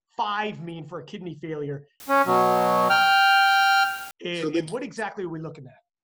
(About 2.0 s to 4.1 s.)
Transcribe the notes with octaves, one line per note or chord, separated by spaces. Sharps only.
C#4
B2 F#3
G5 F6